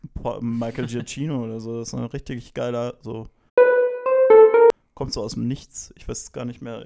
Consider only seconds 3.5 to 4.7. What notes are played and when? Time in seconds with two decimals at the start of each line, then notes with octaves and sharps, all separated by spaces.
3.58 B4
4.06 C5
4.30 A4
4.54 A#4